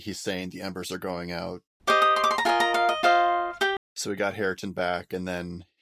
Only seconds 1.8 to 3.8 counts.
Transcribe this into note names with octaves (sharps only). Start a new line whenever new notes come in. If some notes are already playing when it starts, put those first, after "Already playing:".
G4 C5 D#5 D6
D#6
C6
D6
C6
A#5
F4 A#4 D#5 G#5
A#5
F5
D#5
F4 C5 D#5 F5
G4 G5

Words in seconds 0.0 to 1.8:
He's saying the embers are going out.